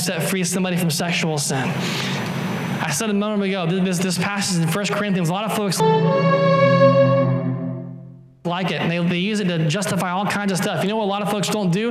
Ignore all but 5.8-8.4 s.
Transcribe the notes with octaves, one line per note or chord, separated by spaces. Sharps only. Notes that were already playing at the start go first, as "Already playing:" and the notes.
Already playing: C#3 E3 G3 A4
C#5
C3 F3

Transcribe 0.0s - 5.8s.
set free somebody from sexual sin. I said a moment ago, this, this passage in 1 Corinthians, a lot of folks